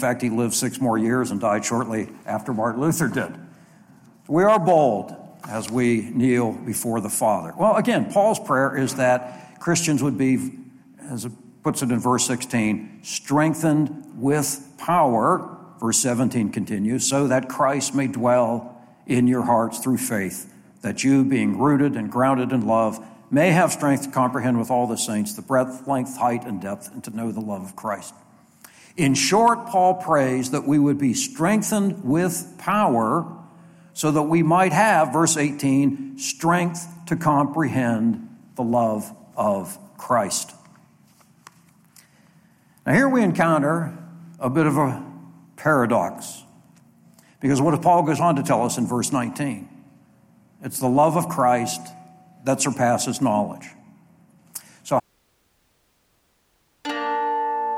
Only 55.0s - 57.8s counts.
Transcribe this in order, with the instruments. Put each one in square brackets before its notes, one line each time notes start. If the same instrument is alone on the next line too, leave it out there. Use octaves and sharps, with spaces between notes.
[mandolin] A#3 D4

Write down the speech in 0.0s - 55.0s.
fact, he lived six more years and died shortly after Martin Luther did. We are bold as we kneel before the Father. Well, again, Paul's prayer is that Christians would be, as it puts it in verse 16, strengthened with power. Verse 17 continues, so that Christ may dwell in your hearts through faith, that you, being rooted and grounded in love, may have strength to comprehend with all the saints the breadth, length, height, and depth, and to know the love of Christ. In short, Paul prays that we would be strengthened with power so that we might have, verse 18, strength to comprehend the love of Christ. Now, here we encounter a bit of a paradox. Because what Paul goes on to tell us in verse 19? It's the love of Christ that surpasses knowledge. So,